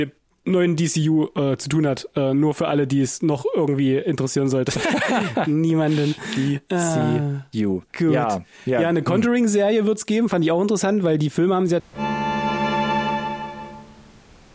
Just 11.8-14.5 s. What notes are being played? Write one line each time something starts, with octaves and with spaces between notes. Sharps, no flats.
D2 G#3 F4 D5 A5